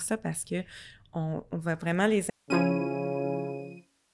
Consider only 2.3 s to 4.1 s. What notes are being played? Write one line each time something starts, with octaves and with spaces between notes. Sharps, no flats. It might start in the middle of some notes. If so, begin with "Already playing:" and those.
C#3 F3 C#4 E4 C#5 D#7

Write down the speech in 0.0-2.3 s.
ça parce que on, on va vraiment les